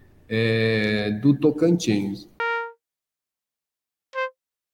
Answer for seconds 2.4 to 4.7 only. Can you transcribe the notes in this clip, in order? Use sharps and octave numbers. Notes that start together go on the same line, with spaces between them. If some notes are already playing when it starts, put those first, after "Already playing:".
Already playing: A#4
C5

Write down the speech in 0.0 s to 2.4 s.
é, do Tocantins.